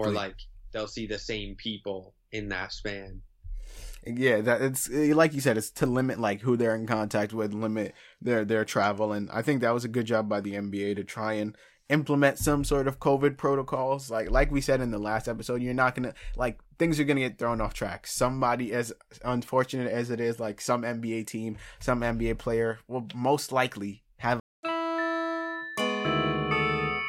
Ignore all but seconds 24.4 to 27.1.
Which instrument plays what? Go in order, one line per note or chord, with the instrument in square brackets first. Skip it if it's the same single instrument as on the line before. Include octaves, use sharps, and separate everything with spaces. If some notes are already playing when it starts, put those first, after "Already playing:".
[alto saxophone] E4 [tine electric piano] B5 E6
[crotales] A6
[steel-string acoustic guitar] G#3 B3 [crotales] C#6 D7 F#7
[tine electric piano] D2 D#3 [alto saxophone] E4 [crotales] E6
[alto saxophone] A4 [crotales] C#6 D#6 C#7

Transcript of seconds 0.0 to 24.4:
or like they'll see the same people in that span. Yeah, that it's eh, like you said, it's to limit like who they're in contact with, limit their their travel, and I think that was a good job by the NBA to try and implement some sort of COVID protocols. Like like we said in the last episode, you're not gonna like things are gonna get thrown off track. Somebody, as unfortunate as it is, like some NBA team, some NBA player will most likely have